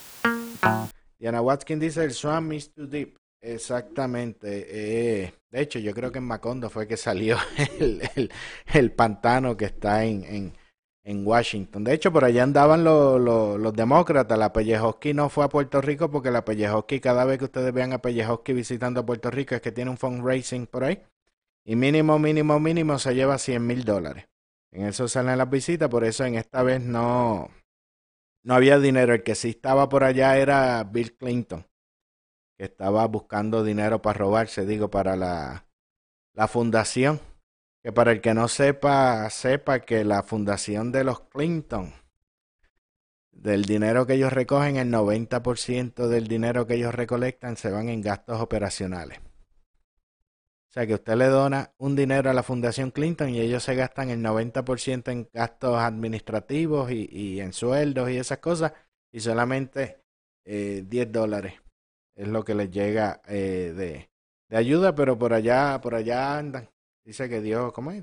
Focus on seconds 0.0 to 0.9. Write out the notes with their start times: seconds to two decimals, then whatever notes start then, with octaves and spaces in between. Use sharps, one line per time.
0.25 A#3
0.63 A2 F#3